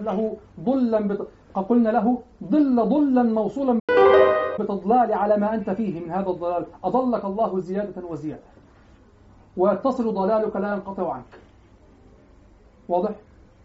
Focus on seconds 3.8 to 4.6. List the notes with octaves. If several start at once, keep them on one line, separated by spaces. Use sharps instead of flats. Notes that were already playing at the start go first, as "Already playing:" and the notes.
B4
G4
C5
D#5